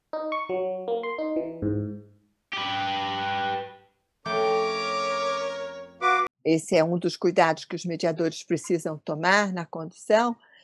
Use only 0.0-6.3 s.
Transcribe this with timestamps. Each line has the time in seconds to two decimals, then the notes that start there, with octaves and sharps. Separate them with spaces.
0.13 D#4
0.32 C#6
0.49 F#3
0.88 A#3
1.03 C6
1.18 D#4
1.36 E3
1.62 G#2
2.54 G4 B4
4.26 F2 A3 C#4 A#4 C#5 G5 D6
6.02 F#4 B4 F5 D6